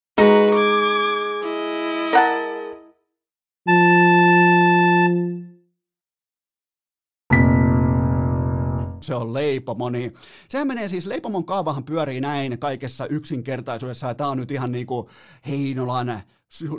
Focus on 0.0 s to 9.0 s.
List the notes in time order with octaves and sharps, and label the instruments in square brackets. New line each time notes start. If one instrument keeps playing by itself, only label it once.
[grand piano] G#3 [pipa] D#4 A#5 [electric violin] F#4 B4
[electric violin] D6 G#6
E4 D#5
[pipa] A#4 F#5 A5
[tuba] F3 [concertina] A5
[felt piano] F1 A#2 B6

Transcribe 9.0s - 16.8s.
se on leipomo. Niin sehän menee siis, leipomon kaavahan pyörii näin kaikessa yksinkertaisuudessa ja tää on nyt ihan niin kuin Heinolan su-